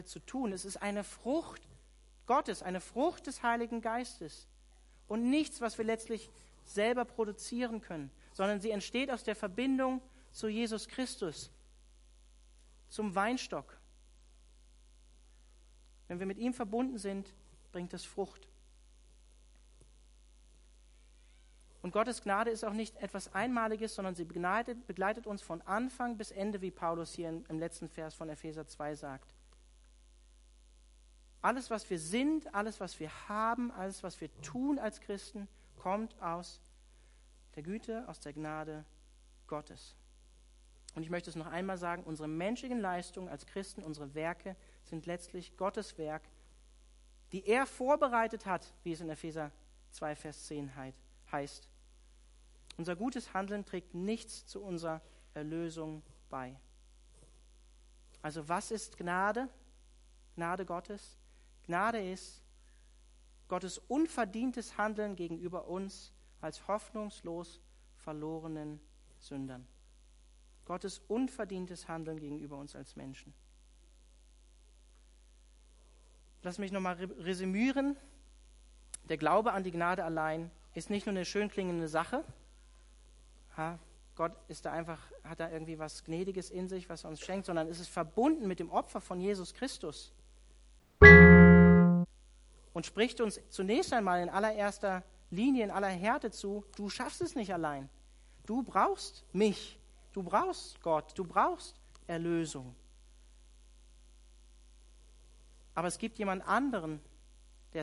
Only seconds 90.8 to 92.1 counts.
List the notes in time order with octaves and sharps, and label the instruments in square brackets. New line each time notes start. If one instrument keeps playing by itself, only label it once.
[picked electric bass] E2 E3 [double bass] F3 [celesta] G#4 G#6 B6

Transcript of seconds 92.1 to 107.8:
und spricht uns zunächst einmal in allererster Linie, in aller Härte zu, du schaffst es nicht allein. Du brauchst mich, du brauchst Gott, du brauchst Erlösung. Aber es gibt jemand anderen, der